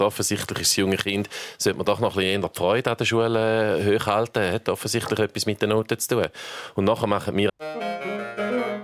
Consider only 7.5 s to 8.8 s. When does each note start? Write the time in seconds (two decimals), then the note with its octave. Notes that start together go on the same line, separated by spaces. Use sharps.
7.61 D#3
7.74 A#3
7.80 F3 G#3
8.00 C#3 F#3
8.09 G#3
8.18 A#2
8.38 A#2 G#3
8.50 A#2 B3
8.57 B2 A#3
8.67 G#3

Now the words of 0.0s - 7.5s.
offensichtlich ist das junge Kind, sollte man doch noch ein bisschen eher die Freude an der Schule äh, hochhalten, hat offensichtlich etwas mit den Noten zu tun. Und nachher machen wir